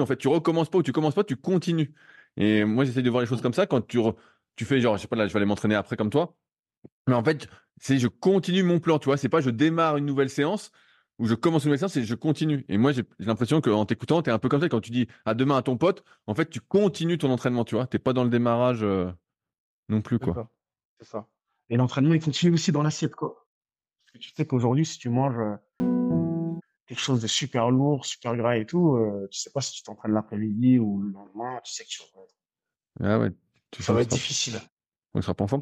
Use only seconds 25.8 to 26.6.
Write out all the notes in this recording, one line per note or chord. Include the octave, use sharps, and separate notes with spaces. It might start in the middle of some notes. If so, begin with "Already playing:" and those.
Already playing: F#3 A3 B3
E3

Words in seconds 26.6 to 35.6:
quelque chose de super lourd, super gras et tout, euh, tu sais pas si tu t'entraînes l'après-midi ou le lendemain, tu sais que tu Ah ouais. Tu ça va être difficile. On sera pas en forme.